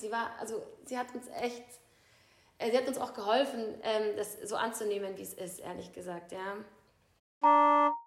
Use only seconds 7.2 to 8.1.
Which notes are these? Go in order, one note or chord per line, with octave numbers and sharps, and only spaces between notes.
D4 A#5